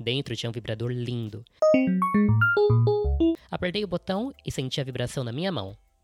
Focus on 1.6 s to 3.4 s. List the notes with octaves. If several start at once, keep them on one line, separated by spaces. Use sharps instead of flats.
D#5
C4
F#3
C#6
G#3
A2
F6
G#4
A#2
G#4
C#2
E4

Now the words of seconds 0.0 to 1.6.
Dentro tinha um vibrador lindo.